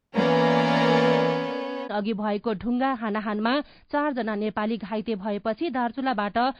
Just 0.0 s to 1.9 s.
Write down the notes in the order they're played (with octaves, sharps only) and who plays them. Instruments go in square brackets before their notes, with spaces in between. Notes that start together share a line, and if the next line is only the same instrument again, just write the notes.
[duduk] E3 [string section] A#3 A#4 D5 [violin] B3 C#4